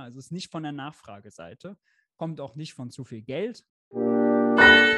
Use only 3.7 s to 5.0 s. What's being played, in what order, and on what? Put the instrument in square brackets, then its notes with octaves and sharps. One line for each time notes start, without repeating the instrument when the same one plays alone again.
[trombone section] A#2 D4 G4
[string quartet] A4 [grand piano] F#6 A#6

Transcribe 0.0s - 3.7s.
also es ist nicht von der Nachfrageseite, kommt auch nicht von zu viel Geld.